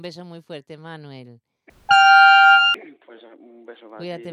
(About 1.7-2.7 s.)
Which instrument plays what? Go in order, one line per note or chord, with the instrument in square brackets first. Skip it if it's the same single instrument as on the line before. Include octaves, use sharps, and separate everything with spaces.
[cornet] G5 [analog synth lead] F6